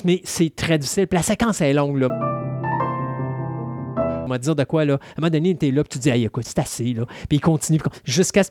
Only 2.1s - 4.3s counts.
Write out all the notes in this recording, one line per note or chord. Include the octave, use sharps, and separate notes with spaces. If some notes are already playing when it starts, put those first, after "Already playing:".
Already playing: C3 E3 A#3 E5 E6
C3 D5 D6
C3
E3 A5
A#5
A#3 C5 C6
C3
C3
E3
A#3
C3
E2 E5 E6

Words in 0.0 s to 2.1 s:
Mais c'est très difficile. Puis la séquence est longue, là.